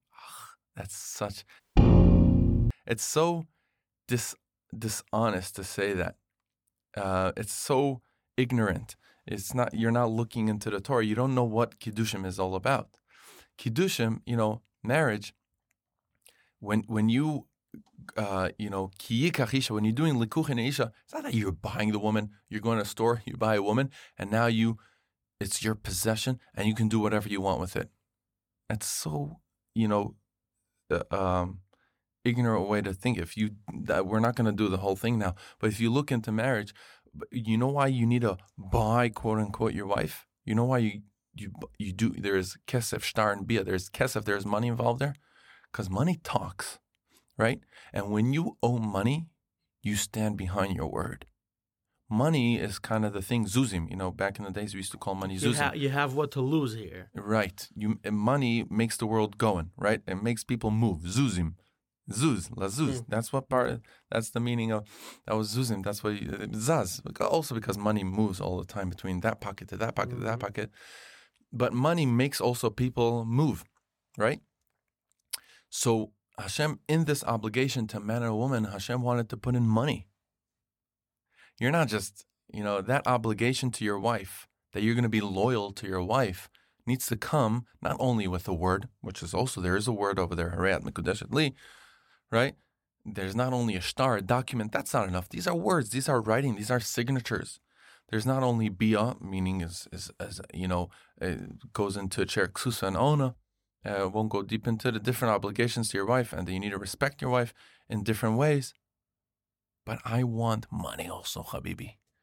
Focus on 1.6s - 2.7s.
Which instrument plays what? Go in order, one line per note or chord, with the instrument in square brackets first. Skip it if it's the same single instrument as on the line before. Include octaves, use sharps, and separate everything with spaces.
[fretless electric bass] F1 A#1